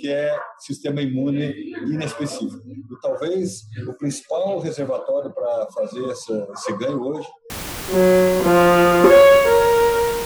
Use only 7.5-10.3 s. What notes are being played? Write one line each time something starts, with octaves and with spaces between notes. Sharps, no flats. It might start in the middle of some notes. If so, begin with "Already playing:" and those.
F#3
F3
C#5
A#4